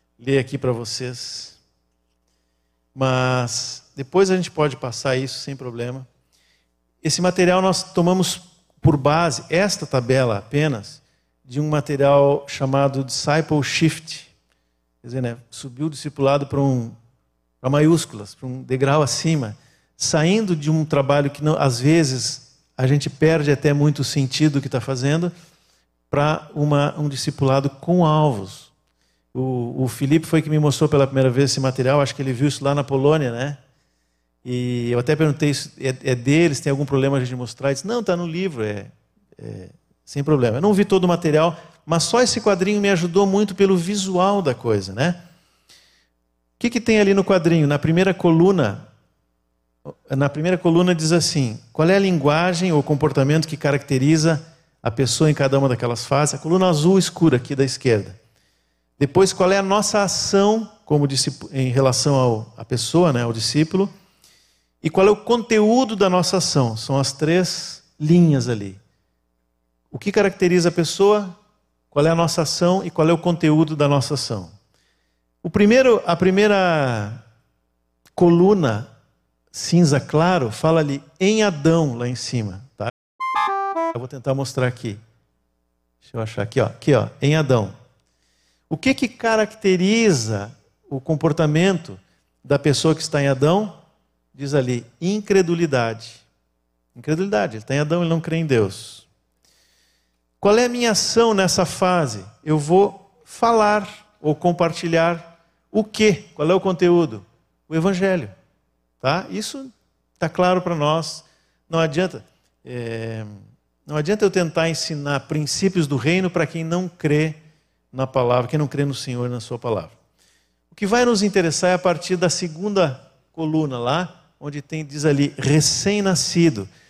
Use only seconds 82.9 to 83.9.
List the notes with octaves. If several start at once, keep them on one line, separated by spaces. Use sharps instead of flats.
C6
G#5 A5 C6 D6 D#6
G4
E4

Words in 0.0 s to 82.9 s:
ler aqui para vocês. Mas depois a gente pode passar isso sem problema. Esse material nós tomamos por base, esta tabela apenas, de um material chamado Disciple Shift. Quer dizer, né, subiu o discipulado para um, para maiúsculas, para um degrau acima, saindo de um trabalho que não, às vezes a gente perde até muito o sentido do que está fazendo, para um discipulado com alvos. O, o Felipe foi que me mostrou pela primeira vez esse material, acho que ele viu isso lá na Polônia, né? E eu até perguntei, é, é deles, tem algum problema a gente mostrar? Ele disse, não, está no livro, é, é, sem problema. Eu não vi todo o material, mas só esse quadrinho me ajudou muito pelo visual da coisa, né? O que, que tem ali no quadrinho? Na primeira coluna, na primeira coluna diz assim: qual é a linguagem ou comportamento que caracteriza a pessoa em cada uma daquelas fases? A coluna azul escura aqui da esquerda. Depois, qual é a nossa ação como em relação à pessoa, né, ao discípulo? E qual é o conteúdo da nossa ação? São as três linhas ali. O que caracteriza a pessoa? Qual é a nossa ação e qual é o conteúdo da nossa ação? O primeiro, a primeira coluna cinza claro fala ali em Adão lá em cima, tá?